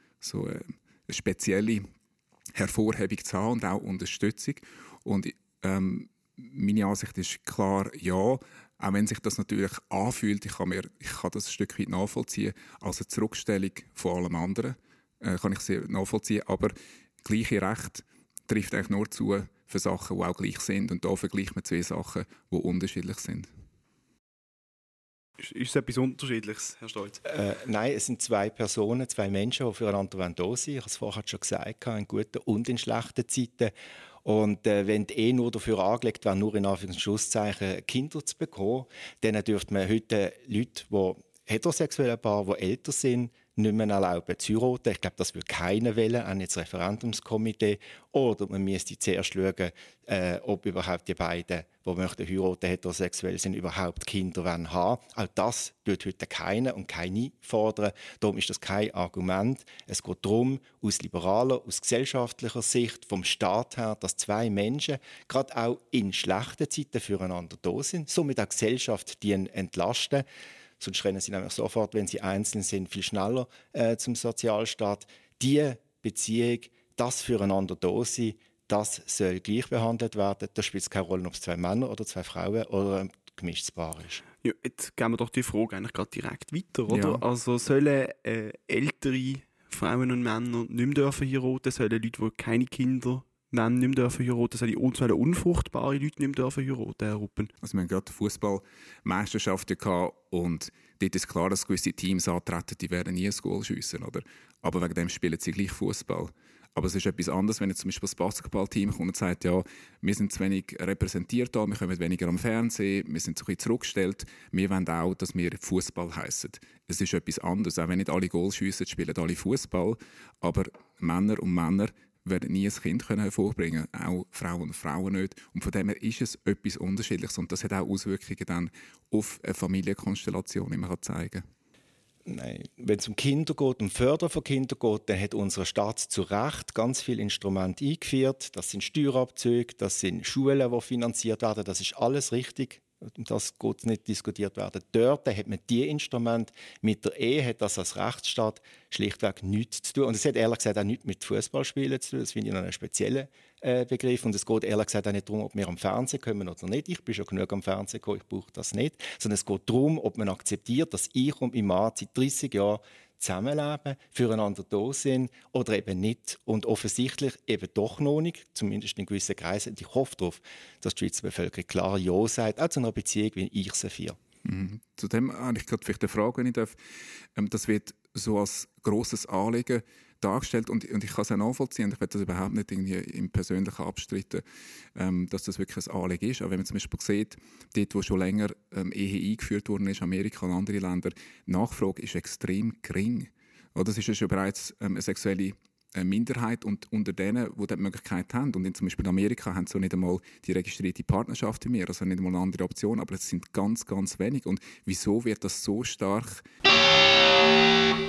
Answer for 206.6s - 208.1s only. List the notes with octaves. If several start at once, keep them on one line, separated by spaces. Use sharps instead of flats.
G4 C#5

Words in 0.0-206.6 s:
so eine spezielle Hervorhebung zu haben und auch Unterstützung. Und ähm, meine Ansicht ist klar, ja, auch wenn sich das natürlich anfühlt, ich kann, mir, ich kann das ein Stück weit nachvollziehen, als eine Zurückstellung von allem anderen. äh, kann ich sehr nachvollziehen. Aber gleiche Recht trifft eigentlich nur zu für Sachen, die auch gleich sind. Und da vergleicht man zwei Sachen, die unterschiedlich sind. Ist, ist es etwas Unterschiedliches, Herr Stolz? Äh, nein, es sind zwei Personen, zwei Menschen, die füreinander da sind. Ich habe es vorher schon gesagt, in guten und in schlechten Zeiten. Und äh, wenn die eh nur dafür angelegt wäre, nur in Anführungszeichen Kinder zu bekommen, dann dürfte man heute Leute, die heterosexuelle Paare, die älter sind, nicht mehr erlauben zu heiraten. Ich glaube, das würde keiner wählen, auch nicht das Referendumskomitee. Oder man müsste zuerst schauen, äh, ob überhaupt die beiden, die möchten heiraten, heterosexuell sind, überhaupt Kinder wollen haben. Auch das tut heute keiner und keine fordern. Darum ist das kein Argument. Es geht darum, aus liberaler, aus gesellschaftlicher Sicht, vom Staat her, dass zwei Menschen gerade auch in schlechten Zeiten füreinander da sind, somit auch Gesellschaft entlasten. Sonst rennen sie nämlich sofort, wenn sie einzeln sind, viel schneller äh, zum Sozialstaat. Die Beziehung, das füreinander da sein, das soll gleich behandelt werden. Da spielt es keine Rolle, ob es zwei Männer oder zwei Frauen oder ein gemischtes Paar ist. Ja, jetzt gehen wir doch die Frage eigentlich gerade direkt weiter, oder? Ja. Also sollen äh, ältere Frauen und Männer nicht mehr dürfen heiraten, sollen Leute, die keine Kinder Männer nicht mehr dürfen heiraten, sollen sollen unfruchtbare Leute nicht mehr dürfen heiraten, Herr Ruppen? Also wir haben gerade Fußballmeisterschaften gehabt und dort ist klar, dass gewisse Teams antreten, die werden nie ein Goal schiessen, oder? Aber wegen dem spielen sie gleich Fußball. Aber es ist etwas anderes, wenn jetzt zum Beispiel das Basketballteam kommt und sagt, ja, wir sind zu wenig repräsentiert da, wir kommen weniger am Fernsehen, wir sind zu ein zurückgestellt, wir wollen auch, dass wir Fußball heißen. Es ist etwas anderes. Auch wenn nicht alle Goal schiessen, spielen alle Fußball. Aber Männer und Männer werden nie ein Kind können hervorbringen auch Frauen und Frauen nicht. Und von dem her ist es etwas Unterschiedliches und das hat auch Auswirkungen dann auf eine Familienkonstellation, die man zeigen kann. Nein, wenn es um Kinder geht, um Fördern von Kindern geht, dann hat unsere Staat zu Recht ganz viele Instrumente eingeführt. Das sind Steuerabzüge, das sind Schulen, die finanziert werden. Das ist alles richtig das geht nicht diskutiert werden. Dort hat man die Instrument mit der Ehe hat das als Rechtsstaat schlichtweg nichts zu tun. Und es hat ehrlich gesagt auch nichts mit Fußballspielen zu tun. Das finde ich noch einen speziellen äh, Begriff. Und es geht ehrlich gesagt auch nicht darum, ob wir am Fernsehen kommen oder nicht. Ich bin schon genug am Fernsehen gekommen, ich brauche das nicht. Sondern es geht darum, ob man akzeptiert, dass ich und mein Mann seit 30 Jahren zusammenleben, füreinander da sind oder eben nicht. Und offensichtlich eben doch noch nicht, zumindest in gewissen Kreisen. Und ich hoffe darauf, dass die Schweizer Bevölkerung klar Ja sagt, auch zu einer Beziehung, wie ich sie führe. Mhm. Zu dem habe ich gerade vielleicht eine Frage, wenn ich darf. Ähm, das wird so als grosses Anliegen dargestellt und, und ich kann es auch nachvollziehen, ich werde das überhaupt nicht irgendwie im Persönlichen abstreiten, ähm, dass das wirklich ein Anliegen ist. Aber wenn man zum Beispiel sieht, dort, wo schon länger ähm, Ehe eingeführt worden ist, Amerika und andere Länder, die Nachfrage ist extrem gering. Oder das ist ja schon bereits ähm, eine sexuelle eine Minderheit und unter denen, die die Möglichkeit haben. Und in zum Beispiel Amerika haben sie nicht einmal die registrierte Partnerschaft wir, also nicht einmal eine andere Option, aber es sind ganz, ganz wenig. Und wieso wird das so stark